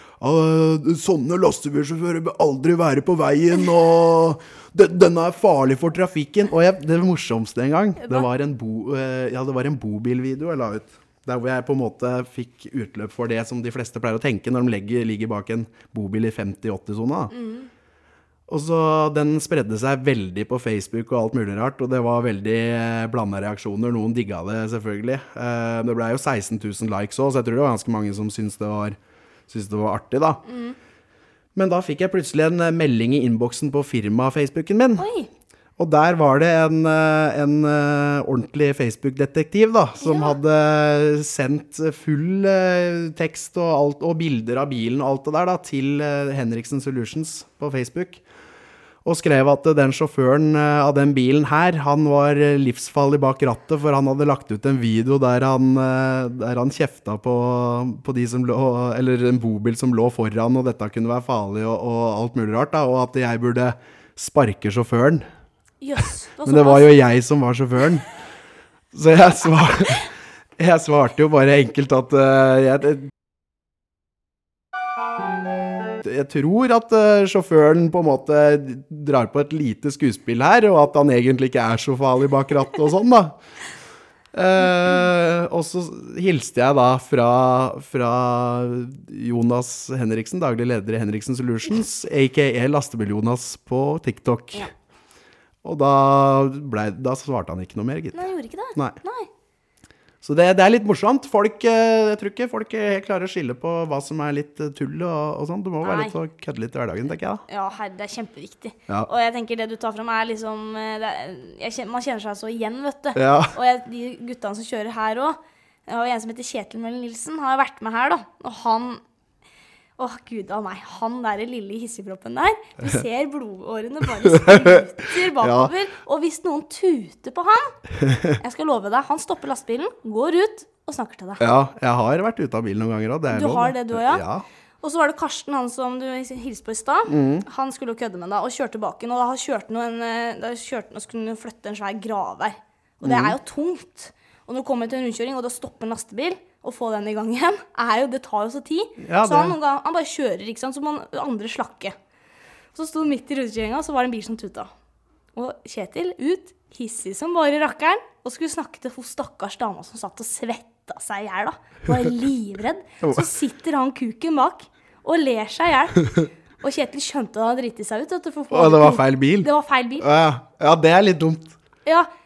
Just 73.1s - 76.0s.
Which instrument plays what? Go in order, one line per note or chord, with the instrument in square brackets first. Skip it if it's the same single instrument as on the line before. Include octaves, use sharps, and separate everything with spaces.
[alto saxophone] F#5 [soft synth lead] D6
[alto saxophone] A#3 [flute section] A5 B5
[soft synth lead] F#3 [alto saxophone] G4 [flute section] G#5
[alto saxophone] C#5 [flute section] E5 G5 A5
[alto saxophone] A3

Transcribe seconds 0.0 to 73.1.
«Ah, sånne lastebilsjåfører bør aldri være på veien, og denne er farlig for trafikken. Og jeg, det morsomste en gang, det var en, bo, ja, det var en bobilvideo jeg la ut. Der hvor jeg på en måte fikk utløp for det som de fleste pleier å tenke når de legger, ligger bak en bobil i 50-80-sona. Og så Den spredde seg veldig på Facebook og alt mulig rart, og det var veldig eh, blanda reaksjoner. Noen digga det, selvfølgelig. Eh, det ble jo 16 000 likes òg, så jeg tror det var ganske mange som syntes det var, syntes det var artig, da. Men da fikk jeg plutselig en melding i innboksen på firma-Facebooken min. Oi. Og der var det en, eh, en eh, ordentlig Facebook-detektiv da, som Ja. hadde sendt full eh, tekst og, alt, og bilder av bilen og alt det der da, til Henriksen Solutions på Facebook. Og skrev at den sjåføren av den bilen her, han var livsfarlig bak rattet, for han hadde lagt ut en video der han, der han kjefta på, på de som lå, eller en bobil som lå foran, og dette kunne være farlig og, og alt mulig rart, da, og at jeg burde sparke sjåføren. Jøss. Men det var jo jeg som var sjåføren. Så jeg, svar, jeg svarte jo bare enkelt at uh, jeg,